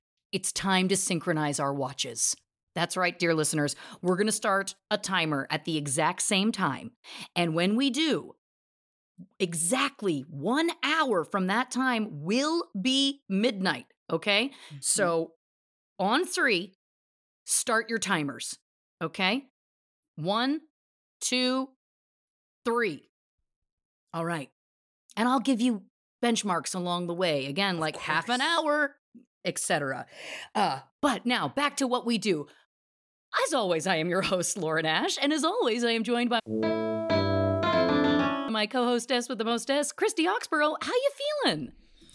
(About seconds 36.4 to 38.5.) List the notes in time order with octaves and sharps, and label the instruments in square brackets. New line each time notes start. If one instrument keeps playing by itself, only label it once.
[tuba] A2
[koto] E4
[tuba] G2 [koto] E4
[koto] F4
[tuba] F2 [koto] E4
[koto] D4
D4
C#4